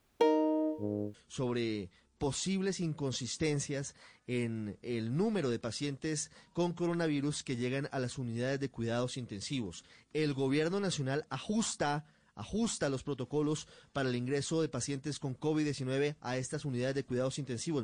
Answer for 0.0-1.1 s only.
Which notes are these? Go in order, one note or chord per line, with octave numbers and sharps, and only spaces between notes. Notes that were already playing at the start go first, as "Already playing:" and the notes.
D#4 A#4
G#2